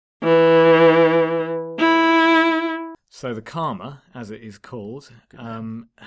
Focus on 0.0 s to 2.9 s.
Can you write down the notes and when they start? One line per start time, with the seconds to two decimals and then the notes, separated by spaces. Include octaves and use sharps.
0.23 E3
1.80 E4